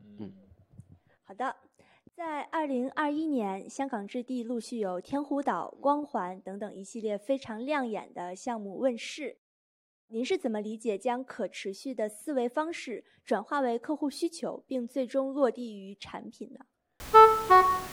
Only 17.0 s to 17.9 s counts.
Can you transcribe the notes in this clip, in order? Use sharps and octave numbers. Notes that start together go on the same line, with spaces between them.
A4
F#4